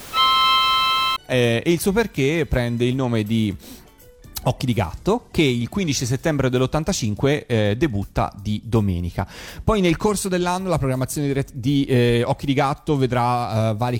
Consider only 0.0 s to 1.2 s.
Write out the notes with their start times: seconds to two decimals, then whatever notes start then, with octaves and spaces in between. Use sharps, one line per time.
0.13 C6 E6